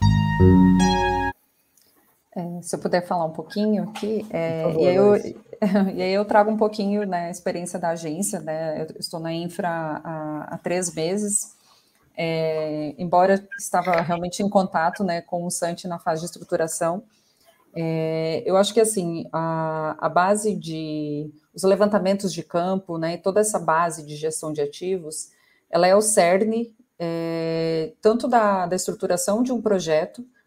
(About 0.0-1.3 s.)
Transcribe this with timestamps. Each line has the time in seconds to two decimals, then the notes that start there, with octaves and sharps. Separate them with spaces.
0.02 G#1 A#5
0.40 F#2
0.79 F#3 G#5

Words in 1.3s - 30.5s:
É, se eu puder falar um pouquinho aqui, é, favor, e, aí eu, e, aí eu, trago um pouquinho né, a experiência da agência, né, eu estou na infra há, há três meses, é, embora estava realmente em contato né, com o Santi na fase de estruturação, é, eu acho que assim a, a, base de os levantamentos de campo, né, toda essa base de gestão de ativos, ela é o cerne é, tanto da, da estruturação de um projeto